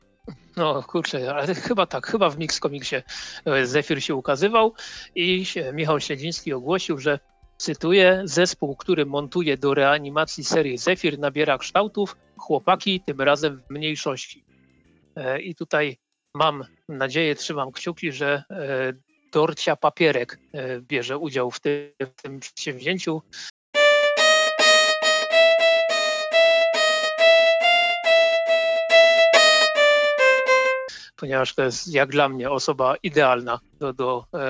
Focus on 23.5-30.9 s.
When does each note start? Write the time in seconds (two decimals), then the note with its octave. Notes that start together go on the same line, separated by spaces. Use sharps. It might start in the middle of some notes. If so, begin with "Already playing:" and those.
23.74 D5
24.17 D#5
24.60 D#5
25.02 D#5
25.31 E5
25.60 E5
25.89 D#5
26.32 E5
26.74 D#5
27.18 E5
27.61 F5
28.04 E5
28.47 E5
28.89 E5
29.33 D#5
29.76 D5
30.18 C5
30.47 C5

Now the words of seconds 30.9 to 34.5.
ponieważ to jest jak dla mnie osoba idealna do, do